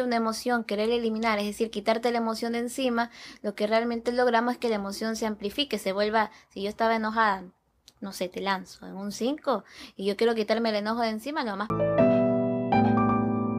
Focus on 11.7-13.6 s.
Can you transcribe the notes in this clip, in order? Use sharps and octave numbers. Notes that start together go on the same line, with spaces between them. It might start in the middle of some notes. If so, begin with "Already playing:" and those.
Already playing: A2 E3 A3 D6 E6
D5
B2 G3 B3 E5
A2 G3 B3 G5
G5
D6
D6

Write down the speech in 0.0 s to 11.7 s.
una emoción, querer eliminar, es decir, quitarte la emoción de encima, lo que realmente logramos es que la emoción se amplifique, se vuelva, si yo estaba enojada, no sé, te lanzo en un 5 y yo quiero quitarme el enojo de encima, lo más